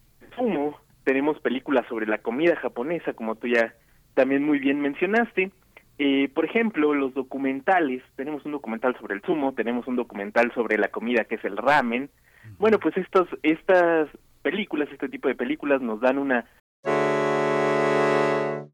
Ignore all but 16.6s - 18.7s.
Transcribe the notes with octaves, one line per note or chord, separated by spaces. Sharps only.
D3 A3 F#4 G#4 C#5 E5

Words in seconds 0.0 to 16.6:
sumo, tenemos películas sobre la comida japonesa, como tú ya también muy bien mencionaste. Eh, por ejemplo, los documentales, tenemos un documental sobre el sumo, tenemos un documental sobre la comida que es el ramen. Bueno, pues estos, estas películas, este tipo de películas nos dan una